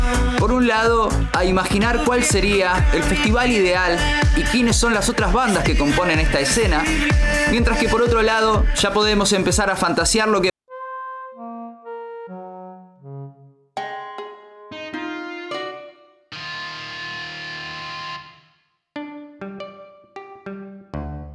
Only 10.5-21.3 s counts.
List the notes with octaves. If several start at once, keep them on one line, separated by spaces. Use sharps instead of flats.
C5
A#3
A#4
F#3
C#3
G#3 G5
G#4
D#4
D#4 F4
F#4 D5
D#3 F4
D4
G3
D5
G4
G3
D2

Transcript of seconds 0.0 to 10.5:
Por un lado, a imaginar cuál sería el festival ideal y quiénes son las otras bandas que componen esta escena. Mientras que por otro lado, ya podemos empezar a fantasear lo que